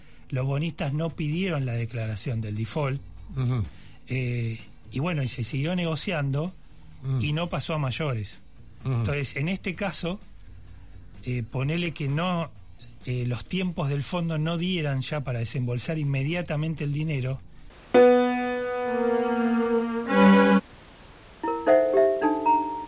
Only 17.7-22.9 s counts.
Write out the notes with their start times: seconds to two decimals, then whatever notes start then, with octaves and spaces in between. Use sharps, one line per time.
17.94 B3
18.87 A#3
20.08 G3 C#4 B4
21.43 E4 A#4
21.66 D#4 A4 C5 D#5 E5 F#5
21.94 G4 E5
22.21 D4 D#4 A4 G#5 A5
22.46 A#5